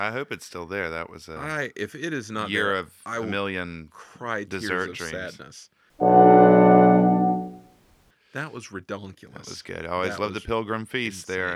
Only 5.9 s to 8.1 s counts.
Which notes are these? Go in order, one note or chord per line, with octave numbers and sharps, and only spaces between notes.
B1 D4 F#5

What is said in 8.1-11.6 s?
That was redonkulous. That was good. I always That love the Pilgrim Feast there.